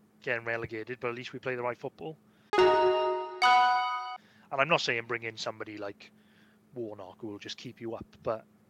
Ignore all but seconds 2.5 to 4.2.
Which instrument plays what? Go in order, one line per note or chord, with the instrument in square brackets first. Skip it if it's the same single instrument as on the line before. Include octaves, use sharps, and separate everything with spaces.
[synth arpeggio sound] G#4
[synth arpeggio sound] F#4 [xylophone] D#5 A#5 D#6 F#6
[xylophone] F#5 B5 D#6 F#6